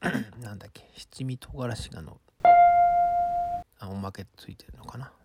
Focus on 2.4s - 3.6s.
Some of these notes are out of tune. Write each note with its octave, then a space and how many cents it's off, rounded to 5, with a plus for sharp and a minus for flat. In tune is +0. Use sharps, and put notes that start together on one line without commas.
F5 +5